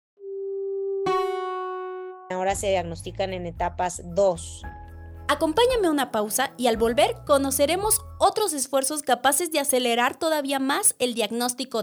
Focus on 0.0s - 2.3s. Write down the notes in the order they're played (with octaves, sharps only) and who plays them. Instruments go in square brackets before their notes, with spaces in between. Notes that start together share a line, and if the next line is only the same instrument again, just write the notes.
[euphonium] G4
[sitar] F#4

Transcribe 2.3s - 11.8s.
ahora se diagnostican en etapas 2. Acompáñame a una pausa y al volver conoceremos otros esfuerzos capaces de acelerar todavía más el diagnóstico